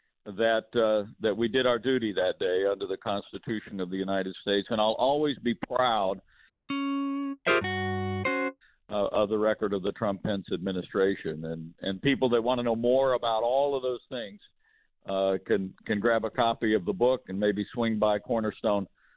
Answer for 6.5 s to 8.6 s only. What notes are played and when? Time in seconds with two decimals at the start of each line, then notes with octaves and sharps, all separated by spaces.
6.70 C#4
7.47 F4 G4 G#4 A#4 C5 E5
7.61 G2 F#4
8.25 C#4 F#4 C5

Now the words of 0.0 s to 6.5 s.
that uh, that we did our duty that day under the Constitution of the United States, and I'll always be proud